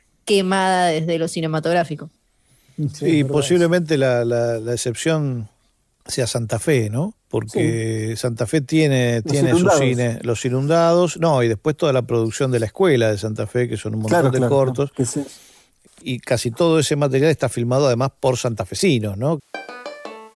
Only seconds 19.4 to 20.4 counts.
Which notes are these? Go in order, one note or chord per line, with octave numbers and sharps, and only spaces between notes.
G5
B3
D5
A3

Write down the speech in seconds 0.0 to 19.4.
quemada desde lo cinematográfico. Sí, posiblemente la, la- la excepción sea Santa Fe, ¿no? Porque Santa Fe tiene, Los tiene su cine, Los Inundados, no, y después toda la producción de la escuela de Santa Fe, que son un montón Claro, de claro, cortos, claro, que sí. y casi todo ese material está filmado además por santafesinos, ¿no?